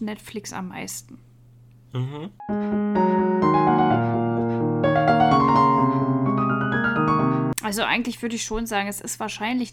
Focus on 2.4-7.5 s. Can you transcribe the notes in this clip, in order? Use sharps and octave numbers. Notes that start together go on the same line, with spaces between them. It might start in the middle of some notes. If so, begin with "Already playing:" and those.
Already playing: G#5
G#3
G#3
F#3 A#5
F#3
D#3 C6
G#5
A#3 F#5
F#5
A#2 F5
A#2
A#3
D#3
D#3 C#5
F5
A#3 F5
F#5
C#3 C#6
C6
A#5
C#3 C6
C3
C3
G#3 C#6
D#6
G#3 F6
F#6
A#3 G#6
F6
D#3 D#6
C#6
C3 C#6